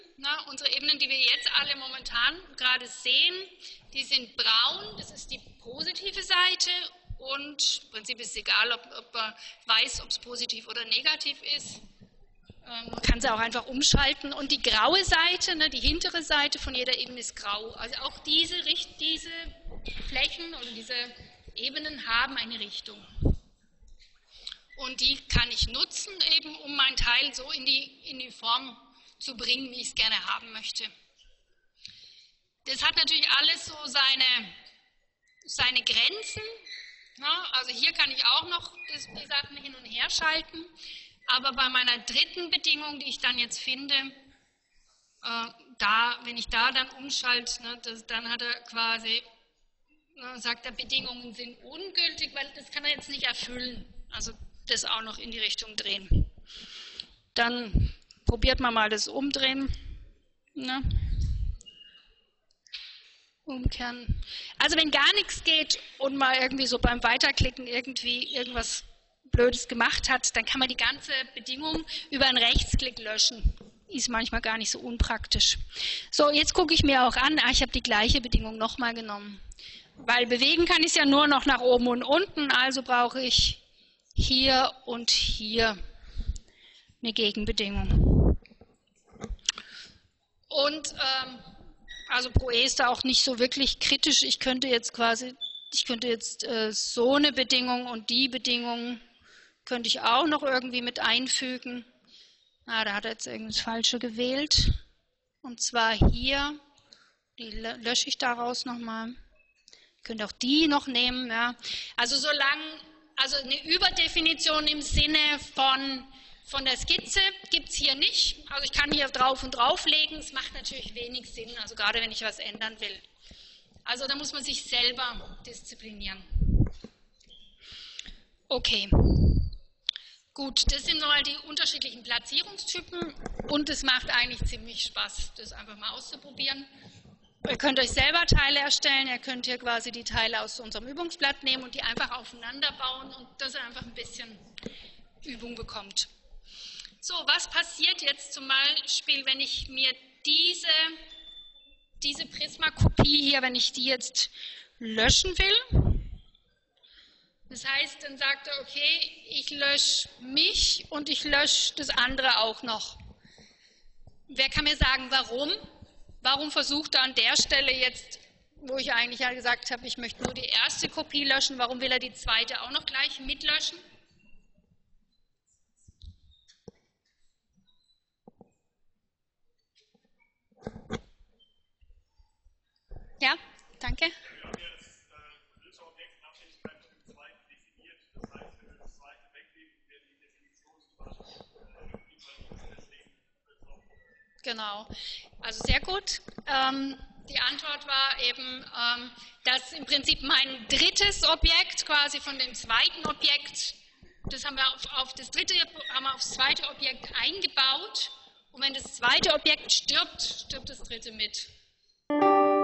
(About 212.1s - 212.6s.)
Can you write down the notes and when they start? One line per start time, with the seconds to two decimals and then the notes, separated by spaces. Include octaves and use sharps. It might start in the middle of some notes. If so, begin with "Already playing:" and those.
Already playing: D4
212.21 G4